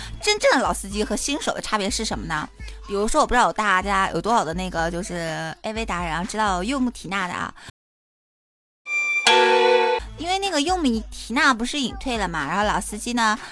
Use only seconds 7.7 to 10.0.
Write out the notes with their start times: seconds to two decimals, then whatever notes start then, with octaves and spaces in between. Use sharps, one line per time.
8.88 D6
9.27 A#3 F#4 B4 A5